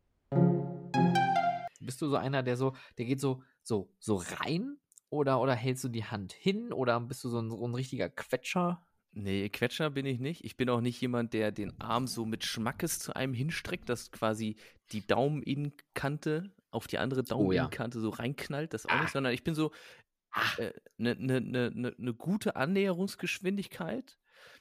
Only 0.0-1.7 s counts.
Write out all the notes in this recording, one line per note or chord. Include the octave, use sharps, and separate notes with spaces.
C#3 F3
C3 F3 G#5
G5
F5